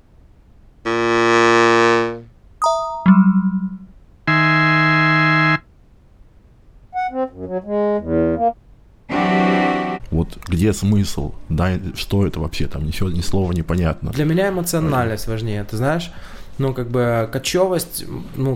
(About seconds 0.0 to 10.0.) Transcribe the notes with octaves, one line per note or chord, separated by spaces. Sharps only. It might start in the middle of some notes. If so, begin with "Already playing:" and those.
A#2
E5 A#5 D#6
F#3 G3
D#3 E5 G#5 C6
F#5
C4
F#2
F#3
G#3
E2
A#3
E3 F#3 C4 D4 F#4 G4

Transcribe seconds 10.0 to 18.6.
вот где смысл, да, что это вообще, там ничего, ни слова не понятно. Для меня эмоциональность важнее, ты знаешь? Ну, как бы кочевость, ну,